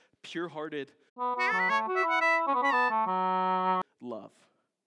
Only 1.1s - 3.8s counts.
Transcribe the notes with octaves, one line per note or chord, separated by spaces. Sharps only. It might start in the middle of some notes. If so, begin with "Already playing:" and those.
B3
B3 F#4
F#3 A4
B4
A3 C#5
F#4
E5
E4
F#5
E4 E5
C#4
B3
C#4 B5
B3 A5
A3
F#3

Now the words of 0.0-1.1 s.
pure hearted